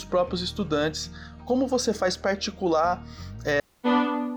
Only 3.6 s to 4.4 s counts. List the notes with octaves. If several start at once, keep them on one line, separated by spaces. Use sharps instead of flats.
B3 D4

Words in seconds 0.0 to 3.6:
próprios estudantes. Como você faz particular é,